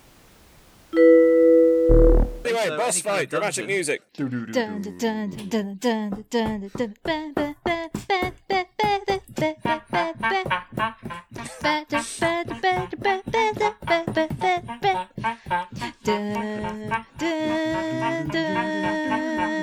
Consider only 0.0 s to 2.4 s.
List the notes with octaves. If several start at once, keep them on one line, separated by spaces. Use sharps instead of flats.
E4 B4
D#1